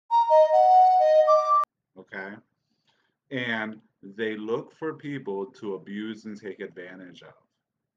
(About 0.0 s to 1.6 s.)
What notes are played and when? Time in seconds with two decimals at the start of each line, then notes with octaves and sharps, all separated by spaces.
0.11 A#5
0.30 D#5
0.52 F#5
0.99 D#5
1.28 D6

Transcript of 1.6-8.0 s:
Okay? And they look for people to abuse and take advantage of.